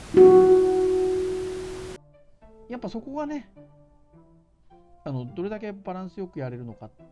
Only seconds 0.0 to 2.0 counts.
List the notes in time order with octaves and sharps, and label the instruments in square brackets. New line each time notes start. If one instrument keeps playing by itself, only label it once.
[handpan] E4 F#4